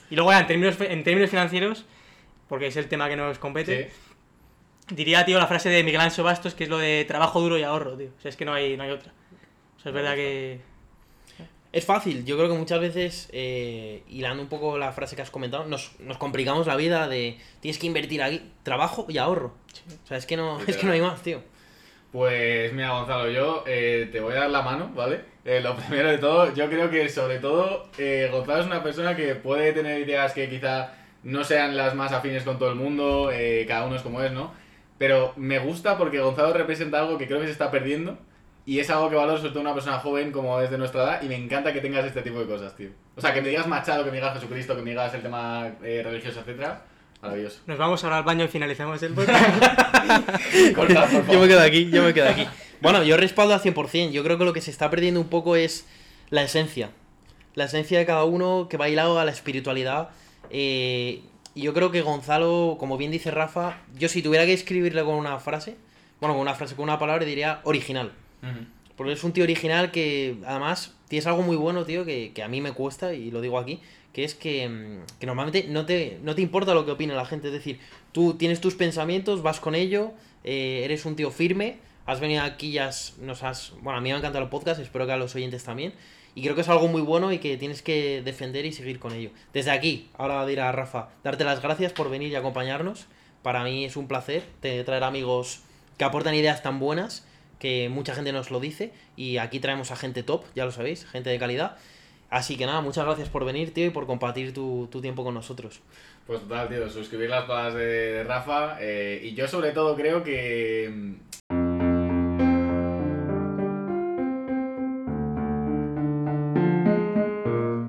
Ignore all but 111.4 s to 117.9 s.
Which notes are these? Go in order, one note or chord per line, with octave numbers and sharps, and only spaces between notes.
F2
F2
F2
C4
F2
D3
G3
G3
F4
C4
C4
C4
D2
D2
D3
D3
D3
F3
G#3
G#3
A#2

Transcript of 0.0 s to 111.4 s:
Y luego ya, en términos, en términos financieros, porque es el tema que nos compete, Sí. Diría, tío, la frase de Miguel Anso Bastos, que es lo de trabajo duro y ahorro, tío. O sea, es que no hay, no hay otra. O sea, es verdad que... Es fácil, yo creo que muchas veces, eh, hilando un poco la frase que has comentado, nos, nos complicamos la vida de tienes que invertir aquí, trabajo y ahorro. O sea, es que no, es que no hay más, tío. Pues mira, Gonzalo, yo eh, te voy a dar la mano, ¿vale? Eh, lo primero de todo, yo creo que sobre todo eh, Gonzalo es una persona que puede tener ideas que quizá no sean las más afines con todo el mundo, eh, cada uno es como es, ¿no? Pero me gusta porque Gonzalo representa algo que creo que se está perdiendo Y es algo que valoro sobre todo una persona joven como es de nuestra edad y me encanta que tengas este tipo de cosas, tío. O sea, que me digas Machado, que me digas Jesucristo, que me digas el tema eh, religioso, etcétera. Maravilloso. Nos vamos ahora al baño y finalizamos el podcast. Corta. Yo me quedo aquí, yo me quedo aquí. Bueno, yo respaldo al 100%. Yo creo que lo que se está perdiendo un poco es la esencia. La esencia de cada uno que va hilado a la espiritualidad. Eh, y yo creo que Gonzalo, como bien dice Rafa, yo si tuviera que escribirle con una frase, bueno, con una frase, con una palabra, diría original. Porque es un tío original que, además, tienes algo muy bueno, tío, que, que a mí me cuesta, y lo digo aquí, que es que, mm, que normalmente no te, no te importa lo que opine la gente. Es decir, tú tienes tus pensamientos, vas con ello, eh, eres un tío firme, has venido aquí y has, nos has... Bueno, a mí me encanta el podcast, espero que a los oyentes también. Y creo que es algo muy bueno y que tienes que defender y seguir con ello. Desde aquí, ahora a Rafa, darte las gracias por venir y acompañarnos. Para mí es un placer traer amigos que aportan ideas tan buenas que mucha gente nos lo dice y aquí traemos a gente top, ya lo sabéis, gente de calidad. Así que nada, muchas gracias por venir, tío, y por compartir tu, tu tiempo con nosotros. Pues total, tío, suscribir las palabras de, Rafa. eh, y yo sobre todo creo que.